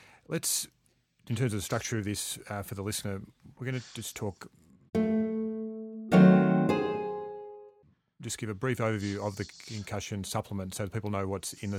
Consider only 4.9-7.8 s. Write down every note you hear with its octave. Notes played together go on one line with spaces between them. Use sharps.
A3
D#3 F#3 A3 C4 C#5
G#4 C5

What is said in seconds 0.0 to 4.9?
let's in terms of the structure of this uh, for the listener, we're going to just talk